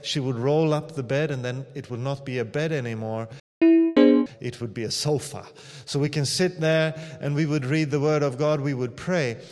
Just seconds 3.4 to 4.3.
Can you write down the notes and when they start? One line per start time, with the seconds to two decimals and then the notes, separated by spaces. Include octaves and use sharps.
3.62 E4
3.96 B3 D4 G#4 C5